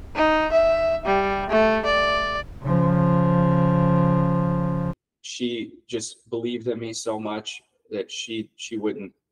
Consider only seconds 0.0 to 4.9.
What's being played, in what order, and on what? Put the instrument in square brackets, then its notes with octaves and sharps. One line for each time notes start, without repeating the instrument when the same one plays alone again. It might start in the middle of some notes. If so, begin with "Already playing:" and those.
[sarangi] D#4
E5
G3
A3
D5
[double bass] C#3 F3